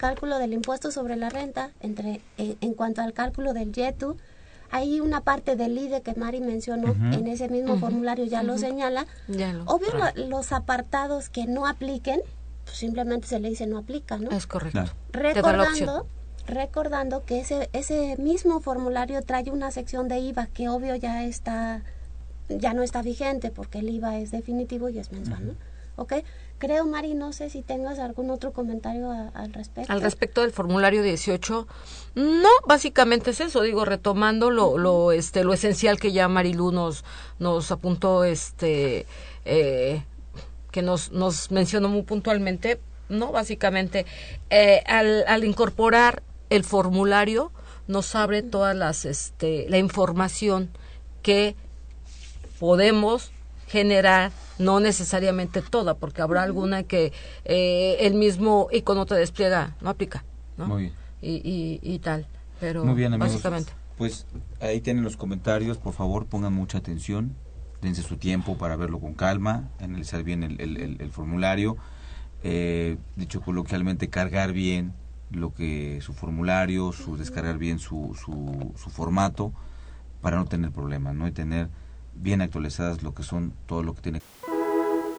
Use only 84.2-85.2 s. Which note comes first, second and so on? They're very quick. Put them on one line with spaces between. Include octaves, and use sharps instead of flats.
B4 E4 G#4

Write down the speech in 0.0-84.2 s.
cálculo del impuesto sobre la renta, entre, en, en cuanto al cálculo del YETU. Hay una parte del IDE que Mari mencionó Ujú. en ese mismo formulario, ya lo señala. Ya lo Obvio, lo- los apartados que no apliquen, pues simplemente se le dice no aplica, ¿no? Es correcto. Recordando recordando que ese ese mismo formulario trae una sección de IVA que obvio ya está ya no está vigente porque el IVA es definitivo y es mensual, ¿no? ¿Ok? Creo, Mari, no sé si tengas algún otro comentario a- al respecto. Al respecto del formulario 18, no, básicamente es eso, digo, retomando lo, lo, este, lo esencial que ya Marilu nos, nos apuntó, este, eh, que nos, nos mencionó muy puntualmente, no, básicamente, eh, al, al incorporar el formulario, nos abre todas las, este, la información que podemos generar, no necesariamente toda, porque habrá alguna que eh, el mismo icono te despliega, no aplica, ¿no? Muy bien. Y, y, y tal, pero Muy bien, amigos. básicamente. Pues ahí tienen los comentarios, por favor, pongan mucha atención, dense su tiempo para verlo con calma, analizar bien el, el- el- el formulario, eh, dicho coloquialmente, cargar bien lo que su formulario, su descargar bien su, su, su formato para no tener problemas, no y tener bien actualizadas lo que son todo lo que tiene